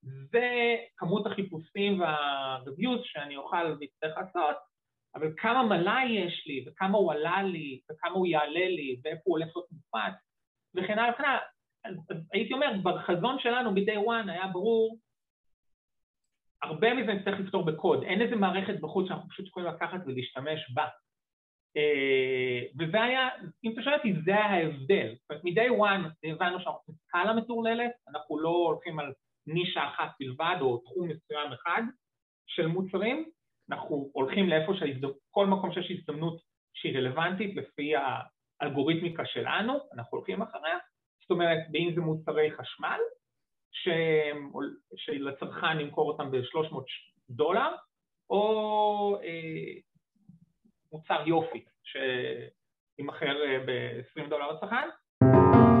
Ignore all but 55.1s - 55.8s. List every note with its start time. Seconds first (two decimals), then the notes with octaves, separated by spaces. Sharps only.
55.21 C3
55.33 F#2 C#3
55.53 C3 A#3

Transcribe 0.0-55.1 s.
זה כמות החיפושים וה-reviews שאני אוכל להצטרך לעשות, אבל כמה מלאי יש לי, וכמה הוא עלה לי, וכמה הוא יעלה לי, ואיפה הוא הולך להיות מופץ, וכן הלאה וכן הלאה. הייתי אומר, בחזון שלנו ב-day one היה ברור, הרבה מזה נצטרך לפתור בקוד, אין איזה מערכת בחוץ שאנחנו פשוט יכולים לקחת ולהשתמש בה. אה, וזה היה, אם אתה שואל אותי, זה ההבדל. זאת אומרת, מ-day one הבנו שאנחנו עושים סקאלה מטורללת, אנחנו לא הולכים על נישה אחת בלבד או תחום מסוים אחד של מוצרים, אנחנו הולכים לאיפה שהזדמנות, כל מקום שיש הזדמנות שהיא רלוונטית לפי האלגוריתמיקה שלנו, אנחנו הולכים אחריה, זאת אומרת, אם זה מוצרי חשמל, שלצרכן נמכור אותם ב-300 דולר, או אה, מוצר יופי, שיימכר אה, ב-20 דולר לצרכן,